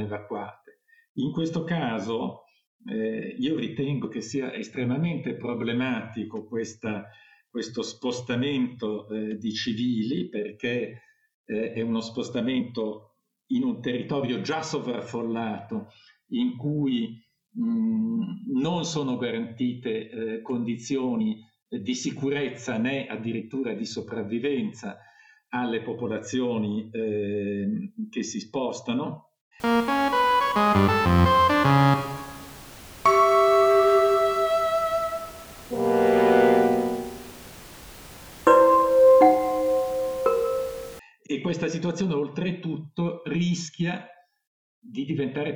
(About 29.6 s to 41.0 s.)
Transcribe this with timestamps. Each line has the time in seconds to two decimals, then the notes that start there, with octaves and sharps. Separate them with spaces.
29.64 A#3
29.88 C#4
30.12 B4
30.41 C#5
30.56 G#3
30.75 G2
30.88 A4
31.06 F2
31.26 C5
31.49 D4
31.65 C#3
33.06 G4 E5 C#6
35.73 B2 F#3 A#3 B3 G4 B4
38.47 E4 B4 C5 D5
39.21 D#4 F#5
40.26 A#4